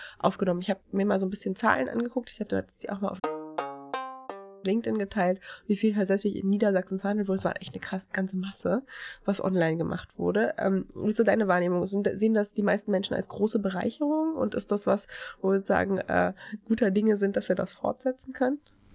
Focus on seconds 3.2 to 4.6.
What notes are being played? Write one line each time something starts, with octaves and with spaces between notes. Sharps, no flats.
D#3 D#4
C#3 C#4
C4
G3